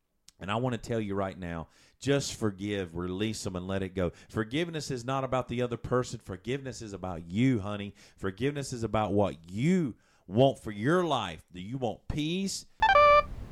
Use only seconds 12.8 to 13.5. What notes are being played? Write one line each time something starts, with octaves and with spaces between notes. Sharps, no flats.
A5
G5
D5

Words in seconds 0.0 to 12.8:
And I want to tell you right now just forgive, release them, and let it go. Forgiveness is not about the other person. Forgiveness is about you, honey. Forgiveness is about what you want for your life. Do you want peace?